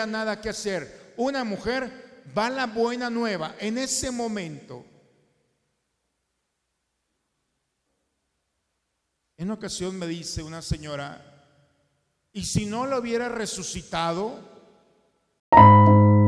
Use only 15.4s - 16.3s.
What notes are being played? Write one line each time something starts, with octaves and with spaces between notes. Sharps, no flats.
A#5
G#2 B5
G#2